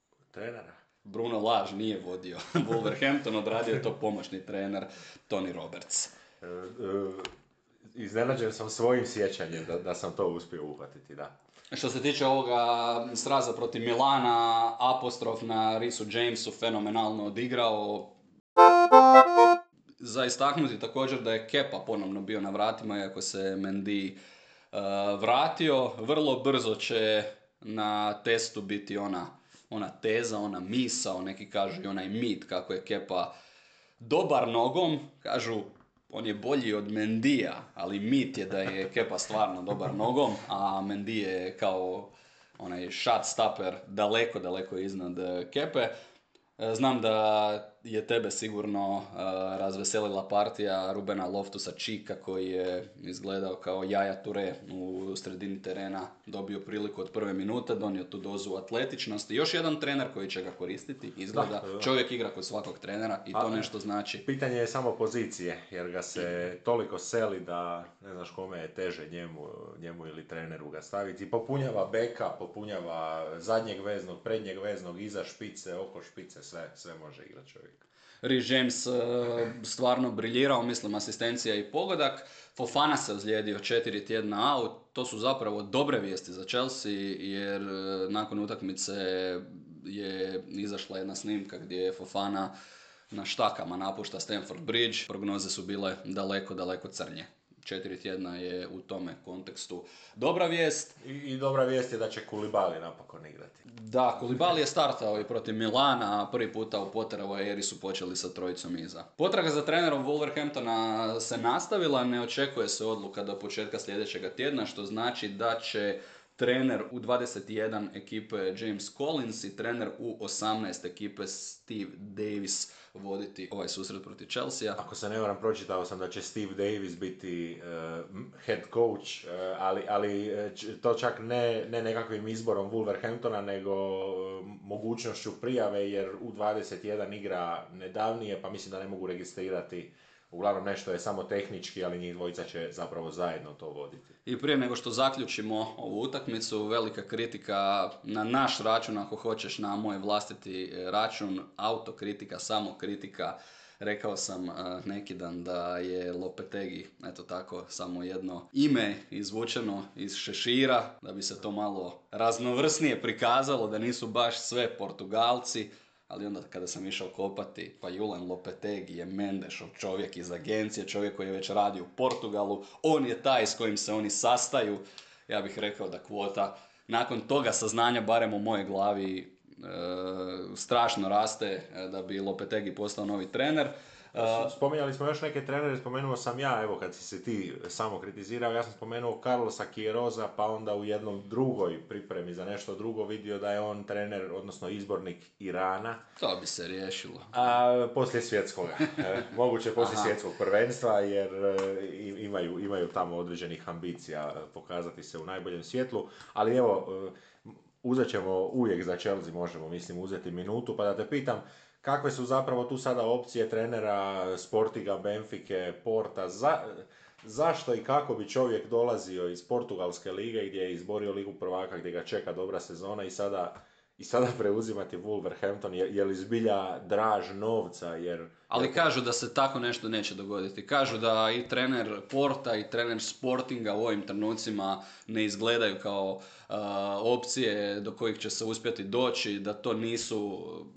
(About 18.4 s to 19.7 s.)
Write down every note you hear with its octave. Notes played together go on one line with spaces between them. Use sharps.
F4 A4 C5
C4 A4 C5
C5 E5
F4
A#4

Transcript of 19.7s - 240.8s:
Za istaknuti također da je Kepa ponovno bio na vratima, iako se Mendy uh, vratio. Vrlo brzo će na testu biti ona ona teza, ona misao, neki kažu i onaj mit kako je Kepa dobar nogom, kažu on je bolji od Mendija, ali mit je da je Kepa stvarno dobar nogom, a Mendi je kao onaj shot stopper daleko, daleko iznad Kepe. E, znam da je tebe sigurno uh, razveselila partija Rubena Loftusa Čika koji je izgledao kao jaja ture u sredini terena, dobio priliku od prve minute, donio tu dozu atletičnosti. Još jedan trener koji će ga koristiti, izgleda. Čovjek igra kod svakog trenera i to nešto znači. Pitanje je samo pozicije, jer ga se toliko seli da ne znaš kome je teže njemu, njemu ili treneru ga staviti. Popunjava beka, popunjava zadnjeg veznog, prednjeg veznog, iza špice, oko špice, sve, sve može igrati čovjek. Rhys James uh, stvarno briljirao, mislim asistencija i pogodak. Fofana se ozlijedio četiri tjedna out, to su zapravo dobre vijesti za Chelsea jer uh, nakon utakmice je izašla jedna snimka gdje je Fofana na štakama napušta Stamford Bridge. Prognoze su bile daleko, daleko crnje četiri tjedna je u tome kontekstu dobra vijest. I, I, dobra vijest je da će Kulibali napokon igrati. Da, Kulibali je startao i protiv Milana, a prvi puta u Potterovoj eri su počeli sa trojicom iza. Potraga za trenerom Wolverhamptona se nastavila, ne očekuje se odluka do početka sljedećeg tjedna, što znači da će trener u 21 ekipe James Collins i trener u 18 ekipe Steve Davis voditi ovaj susret protiv Chelsea. Ako se ne varam, pročitao sam da će Steve Davis biti uh, head coach, uh, ali, ali uh, to čak ne, ne nekakvim izborom Wolverhamptona, nego mogućnošću prijave jer u 21 igra nedavnije, pa mislim da ne mogu registrirati uglavnom nešto je samo tehnički, ali njih dvojica će zapravo zajedno to voditi. I prije nego što zaključimo ovu utakmicu, velika kritika na naš račun, ako hoćeš na moj vlastiti račun, autokritika, samo kritika. Rekao sam uh, neki dan da je Lopetegi, eto tako, samo jedno ime izvučeno iz šešira, da bi se to malo raznovrsnije prikazalo, da nisu baš sve Portugalci, ali onda kada sam išao kopati, pa Julen Lopetegi je Mendešov čovjek iz agencije, čovjek koji je već radi u Portugalu, on je taj s kojim se oni sastaju, ja bih rekao da kvota nakon toga saznanja, barem u mojoj glavi, e, strašno raste e, da bi Lopetegi postao novi trener. Spominjali smo još neke trenere, spomenuo sam ja, evo kad si se ti samo kritizirao, ja sam spomenuo Carlosa Kieroza, pa onda u jednom drugoj pripremi za nešto drugo vidio da je on trener, odnosno izbornik Irana. To bi se riješilo. A poslije svjetskoga. E, moguće poslije svjetskog prvenstva, jer e, imaju, imaju tamo određenih ambicija pokazati se u najboljem svjetlu, ali evo, e, uzet ćemo uvijek za Chelsea, možemo mislim uzeti minutu, pa da te pitam, kakve su zapravo tu sada opcije trenera Sportiga, Benfike, Porta, za, zašto i kako bi čovjek dolazio iz Portugalske lige gdje je izborio ligu prvaka gdje ga čeka dobra sezona i sada i sada preuzimati Wolverhampton, je, je li zbilja draž novca, jer... Ali kažu da se tako nešto neće dogoditi. Kažu da i trener Porta i trener Sportinga u ovim trenucima ne izgledaju kao opcije do kojih će se uspjeti doći, da to nisu